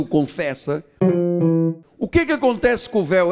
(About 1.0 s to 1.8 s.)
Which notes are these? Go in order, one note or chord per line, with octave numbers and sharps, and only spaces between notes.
F#3
F3
E3